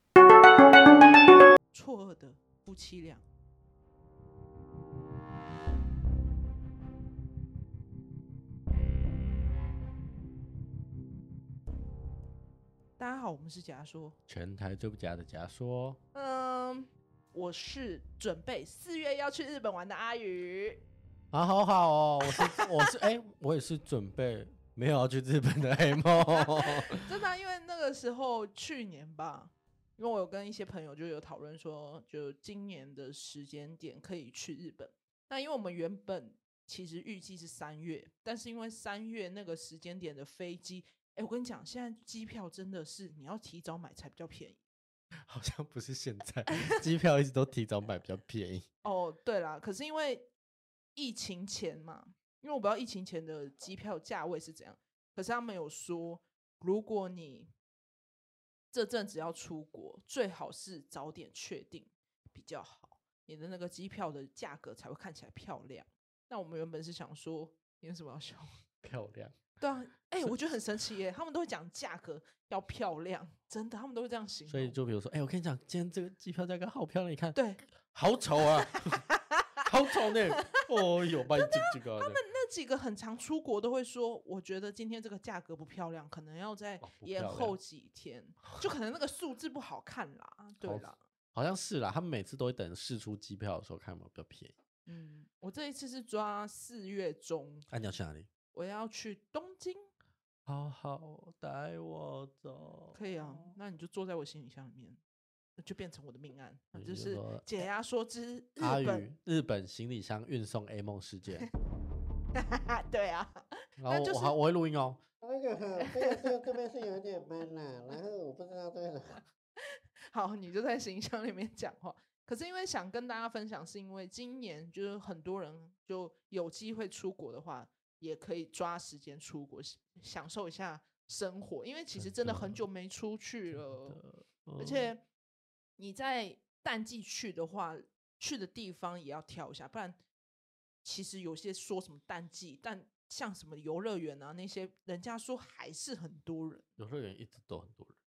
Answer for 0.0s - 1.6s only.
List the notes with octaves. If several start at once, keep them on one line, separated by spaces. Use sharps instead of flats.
F#4
A4
F#5
C#4
F#5
D4
G#5
A5
F#4
C#5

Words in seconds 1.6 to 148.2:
错愕的夫妻俩。大家好，我们是假说，全台最不假的假说。嗯，我是准备四月要去日本玩的阿宇。啊，好好哦，我是我是哎、欸，我也是准备。没有要去日本的黑猫，真的、啊，因为那个时候去年吧，因为我有跟一些朋友就有讨论说，就今年的时间点可以去日本。那因为我们原本其实预计是三月，但是因为三月那个时间点的飞机，哎，我跟你讲，现在机票真的是你要提早买才比较便宜。好像不是现在，机票一直都提早买比较便宜。哦，对啦，可是因为疫情前嘛。因为我不知道疫情前的机票价位是怎样，可是他们有说，如果你这阵子要出国，最好是早点确定比较好，你的那个机票的价格才会看起来漂亮。那我们原本是想说，你为什么要笑？漂亮？对啊，哎、欸，我觉得很神奇耶，他们都会讲价格要漂亮，真的，他们都会这样形容。所以就比如说，哎、欸，我跟你讲，今天这个机票价格好漂亮，你看，对，好丑啊。好丑呢！哦哟，把你这个他们那几个很常出国都会说，我觉得今天这个价格不漂亮，可能要再延后几天，哦、就可能那个数字不好看啦。对啦，好像是啦。他们每次都会等试出机票的时候看有没有比较便宜。嗯，我这一次是抓四月中。那、啊、你要去哪里？我要去东京。好好带我走。可以啊，那你就坐在我行李箱里面。就变成我的命案，就是解压说之日本日本行李箱运送 A 梦事件。对啊，然后我、就是、我，我会录音哦。那个这个这这边是有点闷啦，然后我不知道对了。好，你就在行李箱里面讲话。可是因为想跟大家分享，是因为今年就是很多人就有机会出国的话，也可以抓时间出国享受一下生活，因为其实真的很久没出去了，而且。你在淡季去的话，去的地方也要挑一下，不然其实有些说什么淡季，但像什么游乐园啊那些，人家说还是很多人。游乐园一直都很多人。